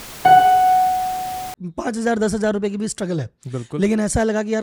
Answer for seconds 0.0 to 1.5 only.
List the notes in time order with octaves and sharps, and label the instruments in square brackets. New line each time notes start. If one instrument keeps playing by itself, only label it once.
[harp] F#5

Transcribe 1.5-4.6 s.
पाँच हज़ार दस हज़ार रुपए की भी स्ट्रगल है। बिल्कुल। लेकिन ऐसा लगा कि यार